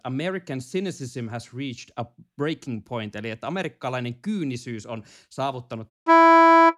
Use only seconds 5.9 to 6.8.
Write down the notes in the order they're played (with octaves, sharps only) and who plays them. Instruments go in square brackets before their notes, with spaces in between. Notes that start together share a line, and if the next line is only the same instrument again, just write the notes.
[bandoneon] E4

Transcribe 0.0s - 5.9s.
American cynicism has reached a breaking point, eli että amerikkalainen kyynisyys on saavuttanut